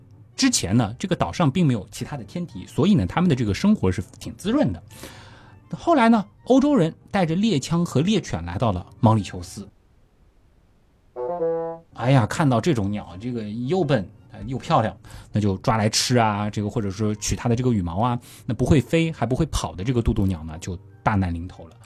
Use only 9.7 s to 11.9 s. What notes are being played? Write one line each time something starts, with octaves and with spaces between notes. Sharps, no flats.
B2
F3
E3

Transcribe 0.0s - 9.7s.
之前呢，这个岛上并没有其他的天敌，所以呢，他们的这个生活是挺滋润的。后来呢，欧洲人带着猎枪和猎犬来到了毛里求斯。